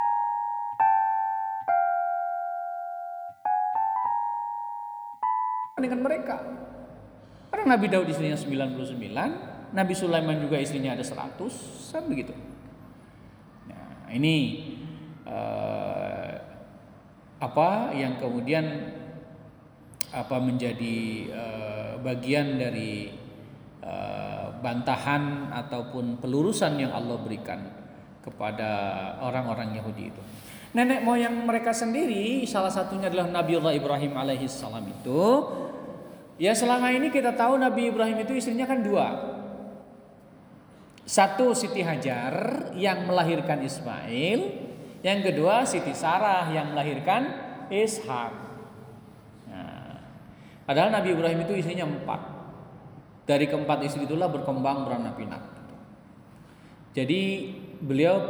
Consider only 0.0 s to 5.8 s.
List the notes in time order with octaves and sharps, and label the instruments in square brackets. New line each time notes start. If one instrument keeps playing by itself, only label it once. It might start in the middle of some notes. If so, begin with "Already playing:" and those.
Already playing: [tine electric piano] G#5 A#5
G5 A5
F5 G5
F#5 G#5
G5 A5
B5
G#5 A#5
A5 B5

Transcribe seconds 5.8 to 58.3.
dengan mereka. Karena Nabi Daud istrinya 99, Nabi Sulaiman juga istrinya ada 100, kan begitu. Nah, ini uh, apa yang kemudian apa menjadi uh, bagian dari uh, bantahan ataupun pelurusan yang Allah berikan kepada orang-orang Yahudi itu. Nenek moyang mereka sendiri salah satunya adalah Nabiullah Ibrahim alaihi salam itu ya selama ini kita tahu Nabi Ibrahim itu istrinya kan dua. Satu Siti Hajar yang melahirkan Ismail, yang kedua Siti Sarah yang melahirkan Ishak. Nah, padahal Nabi Ibrahim itu istrinya empat. Dari keempat istri itulah berkembang beranak pinak. Jadi beliau